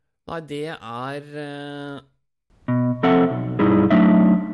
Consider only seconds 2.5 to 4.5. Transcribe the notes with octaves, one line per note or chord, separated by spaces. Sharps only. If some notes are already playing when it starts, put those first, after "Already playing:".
B2
C2 F3 C4 A4 E5 F#5
B1
B1 G2 G3 D#4 E4 G#4
F#3 A3 D4 D#4 E5